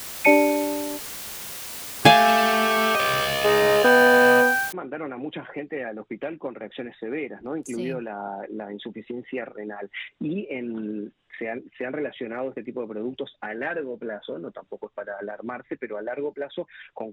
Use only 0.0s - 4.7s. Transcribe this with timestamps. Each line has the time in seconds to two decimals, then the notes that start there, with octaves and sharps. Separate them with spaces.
0.25 D4 G4 D5 A5 C#7 D#7
2.05 A3 G4 F5 G#5
2.95 C#5 D#5
3.45 G#3 D#4
3.84 B3 G5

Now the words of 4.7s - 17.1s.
mandaron a mucha gente al hospital con reacciones severas, ¿no? incluido la, la insuficiencia renal. Y en se han, se han relacionado este tipo de productos a largo plazo, no tampoco es para alarmarse, pero a largo plazo con